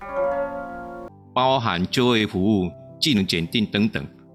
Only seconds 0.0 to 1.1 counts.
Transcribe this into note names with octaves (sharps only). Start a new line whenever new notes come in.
G3
C#4
F3
A#3
C#4